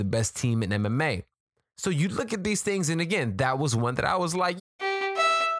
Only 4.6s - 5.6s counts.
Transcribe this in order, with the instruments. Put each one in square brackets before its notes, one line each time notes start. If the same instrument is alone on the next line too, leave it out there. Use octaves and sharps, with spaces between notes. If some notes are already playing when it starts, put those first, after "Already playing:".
[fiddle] G4
E5